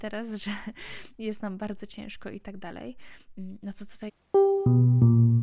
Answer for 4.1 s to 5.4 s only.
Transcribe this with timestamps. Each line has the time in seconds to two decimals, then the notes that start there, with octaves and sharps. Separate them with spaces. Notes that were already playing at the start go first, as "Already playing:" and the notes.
4.34 G4
4.66 B2
5.02 A#2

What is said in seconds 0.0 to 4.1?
teraz, że jest nam bardzo ciężko i tak dalej. No to tutaj